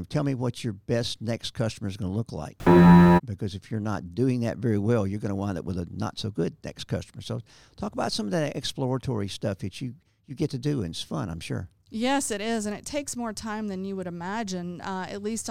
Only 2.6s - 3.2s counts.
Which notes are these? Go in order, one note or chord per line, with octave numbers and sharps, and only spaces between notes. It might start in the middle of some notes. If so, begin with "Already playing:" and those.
F2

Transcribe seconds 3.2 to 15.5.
Because if you're not doing that very well, you're going to wind up with a not so good next customer. So talk about some of that exploratory stuff that you, you get to do, and it's fun, I'm sure. Yes, it is, and it takes more time than you would imagine, uh, at least